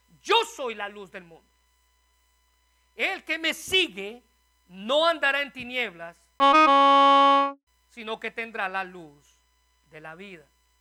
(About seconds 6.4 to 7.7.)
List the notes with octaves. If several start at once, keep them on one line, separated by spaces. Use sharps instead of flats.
C#4
D#4
C#4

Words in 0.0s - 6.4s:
yo soy la luz del mundo. El que me sigue no andará en tinieblas,